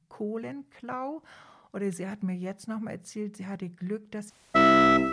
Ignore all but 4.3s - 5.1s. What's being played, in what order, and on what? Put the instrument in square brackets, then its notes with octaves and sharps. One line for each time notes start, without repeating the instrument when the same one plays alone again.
[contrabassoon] C2 [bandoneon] E5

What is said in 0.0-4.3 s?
Kohlenklau oder sie hat mir jetzt noch mal erzählt, sie hatte Glück, dass